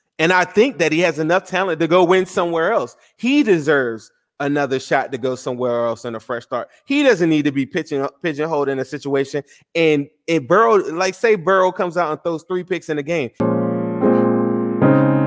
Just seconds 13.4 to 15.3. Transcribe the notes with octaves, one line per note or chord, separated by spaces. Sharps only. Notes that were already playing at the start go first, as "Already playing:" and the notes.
Already playing: A#2 F3 G#3 C#4 F4
A#2 G#3 C4
C#3 G#3 C4 D#4 G#4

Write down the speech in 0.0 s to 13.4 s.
and I think that he has enough talent to go win somewhere else. He deserves another shot to go somewhere else and a fresh start. He doesn't need to be pitching pigeonholed in a situation. And if Burrow, like say Burrow comes out and throws three picks in a game,